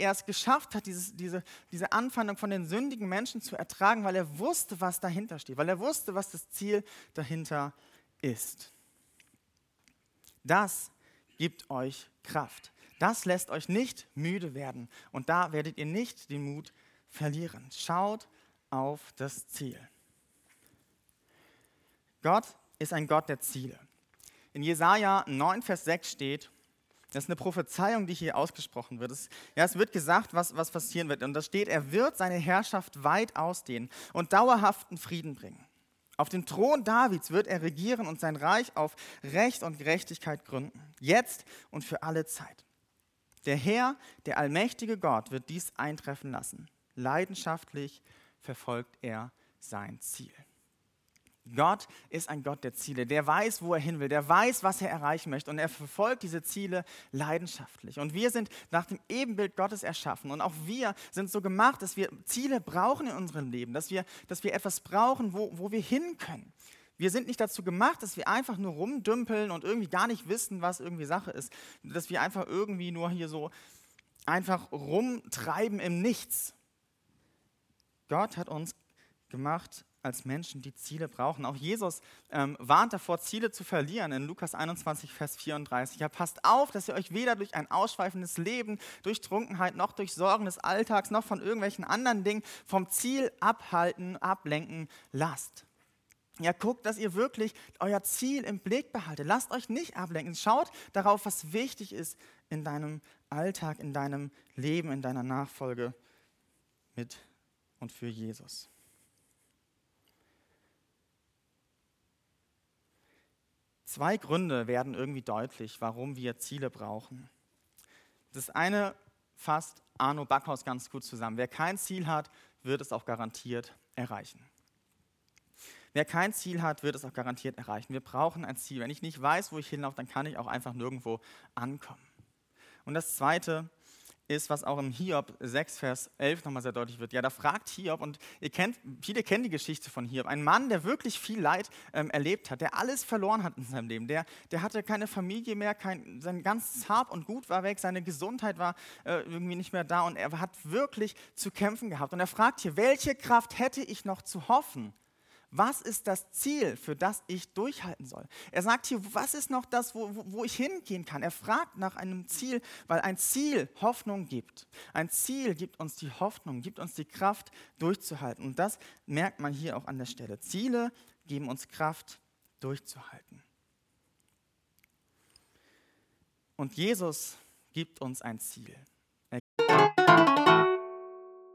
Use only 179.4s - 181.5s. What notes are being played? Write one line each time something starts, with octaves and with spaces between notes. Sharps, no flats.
A#4
C3 D#3 F#3 A4
G#4
F#4
A2 E3 F4
E4
C#4
D4
A2 E3 F#4